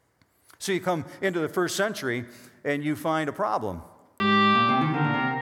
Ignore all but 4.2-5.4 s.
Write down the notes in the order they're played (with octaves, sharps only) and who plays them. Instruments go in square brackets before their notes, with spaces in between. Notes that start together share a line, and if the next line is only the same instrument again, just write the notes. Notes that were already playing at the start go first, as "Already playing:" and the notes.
Already playing: [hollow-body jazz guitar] G#2 [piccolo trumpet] G4
[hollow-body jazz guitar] A#2
C3
D#3
[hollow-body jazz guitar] D3 [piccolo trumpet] A#4
[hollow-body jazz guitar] A#2
C3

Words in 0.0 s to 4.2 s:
So you come into the first century and you find a problem.